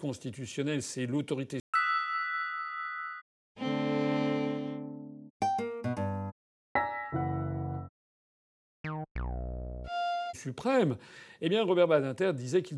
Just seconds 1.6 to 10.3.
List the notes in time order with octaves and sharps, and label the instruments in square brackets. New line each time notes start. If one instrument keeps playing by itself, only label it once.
[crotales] D#6 F#6 B6 [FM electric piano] E6
[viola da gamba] D3 A3 C4
[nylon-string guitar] G5
A#3
B2
G2
[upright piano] D5 G#5 A#5 E6 A#6 B6
F#1 E3 F#5
[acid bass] D#3
B1
[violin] F5